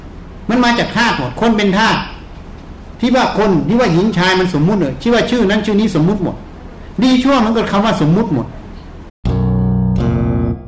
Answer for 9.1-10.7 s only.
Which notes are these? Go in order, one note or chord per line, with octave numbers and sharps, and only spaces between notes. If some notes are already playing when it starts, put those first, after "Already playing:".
B1 F#2
F1 C2 A#2